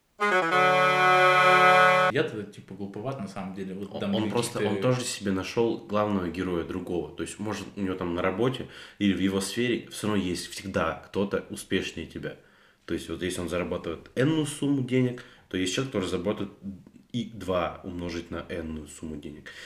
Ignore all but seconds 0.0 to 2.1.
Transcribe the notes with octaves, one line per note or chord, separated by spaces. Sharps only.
G#3
F#3
E3
D3 F#3